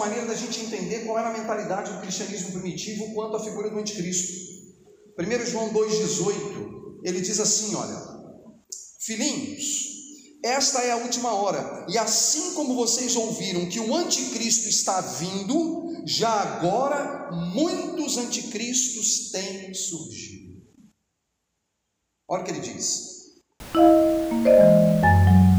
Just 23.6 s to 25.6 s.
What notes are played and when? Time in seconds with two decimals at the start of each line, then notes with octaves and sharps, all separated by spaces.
23.75 E4 D#5 F5
24.31 A#3
24.45 C5 D5 D#5
24.58 E3 G#3
25.03 F#2 G#5 A6
25.27 F#3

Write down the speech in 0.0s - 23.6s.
maneira da gente entender qual era a mentalidade do cristianismo primitivo quanto à figura do anticristo. 1 João 2,18 ele diz assim: olha, filhinhos, esta é a última hora, e assim como vocês ouviram que o anticristo está vindo, já agora muitos anticristos têm surgido. Olha o que ele diz.